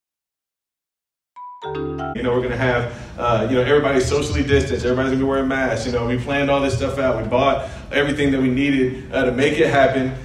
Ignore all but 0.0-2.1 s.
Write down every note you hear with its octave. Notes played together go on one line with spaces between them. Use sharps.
B5
D#2 D3 G4 A4 A#5
C#4 D#4 F4 G4 A4
E5 F#5 G5 E6 F6